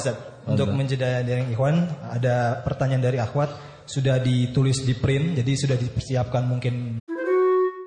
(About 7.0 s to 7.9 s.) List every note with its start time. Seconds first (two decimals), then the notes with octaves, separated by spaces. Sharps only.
7.08 E4
7.17 C5
7.25 F#4